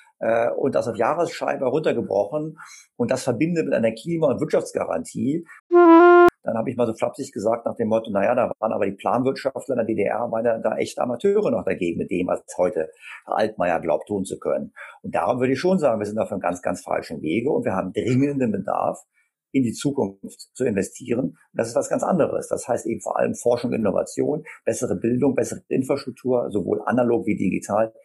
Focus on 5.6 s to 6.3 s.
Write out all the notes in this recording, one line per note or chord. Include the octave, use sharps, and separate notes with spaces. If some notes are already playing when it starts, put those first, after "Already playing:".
F4
E4
F4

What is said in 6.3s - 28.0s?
dann habe ich mal so flapsig gesagt nach dem Motto, naja, da waren aber die Planwirtschaftler in der DDR, waren da, da echt Amateure noch dagegen mit dem, was heute Herr Altmaier glaubt tun zu können. Und darum würde ich schon sagen, wir sind auf einem ganz, ganz falschen Wege und wir haben dringenden Bedarf, in die Zukunft zu investieren. Das ist was ganz anderes. Das heißt eben vor allem Forschung, Innovation, bessere Bildung, bessere Infrastruktur, sowohl analog wie digital.